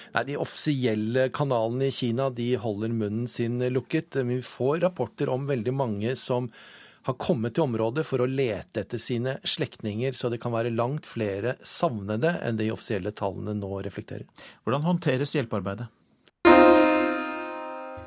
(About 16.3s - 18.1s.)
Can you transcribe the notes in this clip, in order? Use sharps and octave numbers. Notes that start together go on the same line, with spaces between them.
C4 D#4 F4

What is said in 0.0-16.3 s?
Nei, De offisielle kanalene i Kina de holder munnen sin lukket. Men vi får rapporter om veldig mange som har kommet til området for å lete etter sine slektninger, så det kan være langt flere savnede enn de offisielle tallene nå reflekterer. Hvordan håndteres hjelpearbeidet?